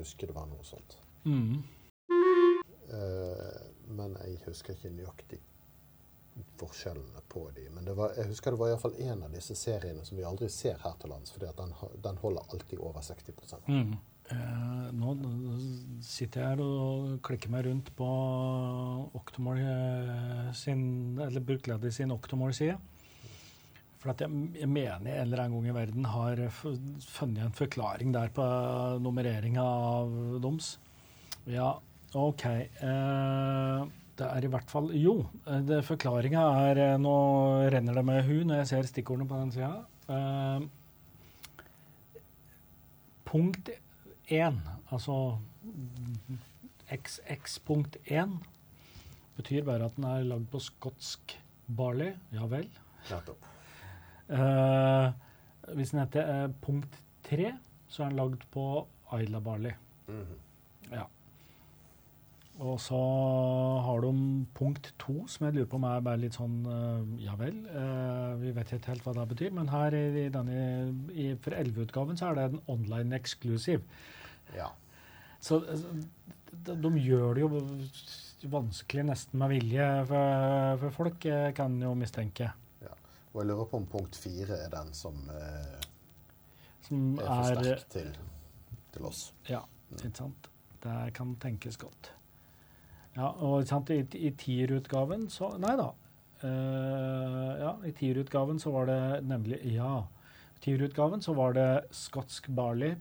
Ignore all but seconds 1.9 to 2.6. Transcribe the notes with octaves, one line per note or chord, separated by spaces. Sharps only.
F4
F#4
F4